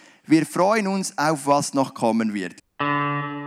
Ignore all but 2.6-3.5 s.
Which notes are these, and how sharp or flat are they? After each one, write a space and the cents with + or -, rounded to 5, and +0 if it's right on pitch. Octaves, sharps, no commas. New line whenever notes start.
D3 -30